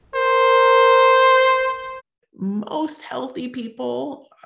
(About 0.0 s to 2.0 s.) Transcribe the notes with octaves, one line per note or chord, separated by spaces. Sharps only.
A#4 C5